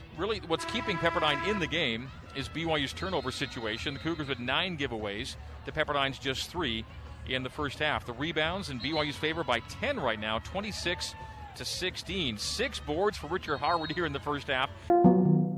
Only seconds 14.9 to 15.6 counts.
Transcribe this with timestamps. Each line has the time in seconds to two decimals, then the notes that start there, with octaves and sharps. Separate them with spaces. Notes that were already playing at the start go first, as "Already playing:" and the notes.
Already playing: F4
15.04 F#3 B3
15.25 D#3